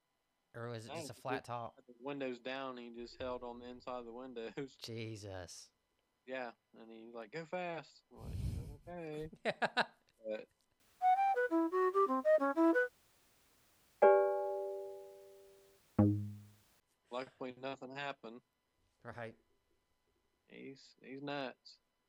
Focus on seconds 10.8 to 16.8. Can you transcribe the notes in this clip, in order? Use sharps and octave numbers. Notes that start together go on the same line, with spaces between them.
F#5
G5
B4
E4
F#4
G4
C4
D#5
C#4
E4
B4
G4 B4 D5 G#5
G#2